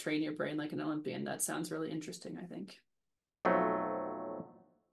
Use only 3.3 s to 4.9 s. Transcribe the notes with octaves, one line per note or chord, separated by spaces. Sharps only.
B1 F2 F3 F#3 A3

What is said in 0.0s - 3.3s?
train your brain like an Olympian. That sounds really interesting, I think.